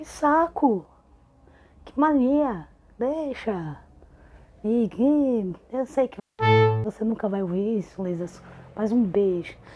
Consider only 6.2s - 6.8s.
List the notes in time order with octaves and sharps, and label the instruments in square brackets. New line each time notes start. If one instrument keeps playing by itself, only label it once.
[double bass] A2 [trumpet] A4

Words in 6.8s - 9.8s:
você nunca vai ouvir isso. Mas um beijo.